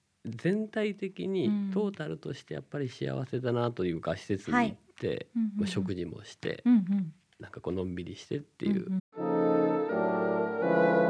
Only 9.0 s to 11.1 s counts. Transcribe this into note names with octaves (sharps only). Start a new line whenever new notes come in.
C#3 F3 A#3 D#4 A4
A2 F#3 A3 D4 G4 A#4
D3 F3 G#3 C#4 E4 B4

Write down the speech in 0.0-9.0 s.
全体的うん。にトータルとしてやっぱり幸せだなというか施設に行って、まあ、食事もして、なんかこうのんびりしてっていう、うんうん。